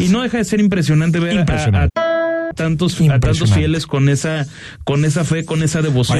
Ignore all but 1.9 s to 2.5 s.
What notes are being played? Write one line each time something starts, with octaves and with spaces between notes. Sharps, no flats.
E4